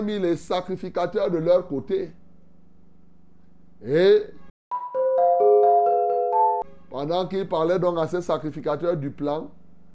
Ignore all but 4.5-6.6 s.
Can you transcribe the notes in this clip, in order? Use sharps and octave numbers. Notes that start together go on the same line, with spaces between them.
B5
C5
F5
G#4
F5
B4
B4
A5